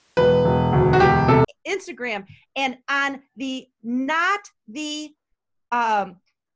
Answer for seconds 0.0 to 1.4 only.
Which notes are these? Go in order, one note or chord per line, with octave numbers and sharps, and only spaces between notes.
E1 B4
E1
D2
F#4
E1 G4
C3 A4